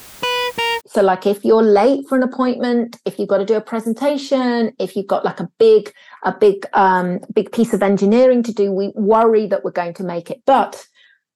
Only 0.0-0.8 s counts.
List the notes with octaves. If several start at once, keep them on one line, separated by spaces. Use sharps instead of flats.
B4
A#4